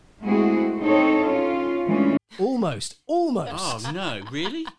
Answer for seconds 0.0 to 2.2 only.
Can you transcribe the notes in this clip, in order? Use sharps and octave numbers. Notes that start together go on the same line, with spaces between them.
G#3 A3 C4 E4 F#4 G#4
C4 D#4 A4 C#5
C#4 F4
E3 G#3 A3 C#4 D4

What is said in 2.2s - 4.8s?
Almost, almost, Oh no! Really?